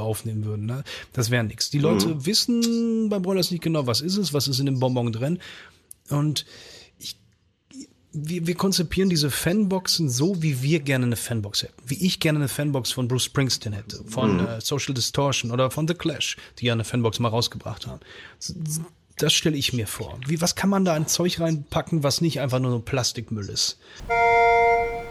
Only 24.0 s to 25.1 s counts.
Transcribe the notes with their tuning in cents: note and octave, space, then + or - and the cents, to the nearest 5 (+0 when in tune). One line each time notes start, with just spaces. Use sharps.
A#4 +0 F5 +0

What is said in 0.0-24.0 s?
aufnehmen würden. Ne? Das wäre nix. Die Leute wissen bei Broilers nicht genau, was ist es, was ist in dem Bonbon drin. Und wir, wir konzipieren diese Fanboxen so, wie wir gerne eine Fanbox hätten. Wie ich gerne eine Fanbox von Bruce Springsteen hätte, von äh, Social Distortion oder von The Clash, die ja eine Fanbox mal rausgebracht haben. Das stelle ich mir vor. Wie, was kann man da an Zeug reinpacken, was nicht einfach nur so Plastikmüll ist?